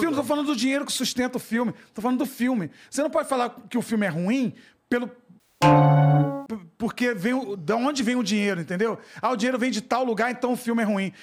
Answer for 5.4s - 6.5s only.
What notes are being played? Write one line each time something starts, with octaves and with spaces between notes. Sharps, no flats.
D3 F3 C#4 F#5